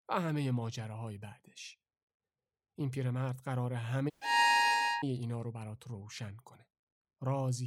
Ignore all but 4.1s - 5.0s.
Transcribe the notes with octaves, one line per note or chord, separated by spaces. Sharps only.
G#5 A#5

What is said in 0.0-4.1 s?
و همه ماجراهای بعدش. این پیرمرد قرار همه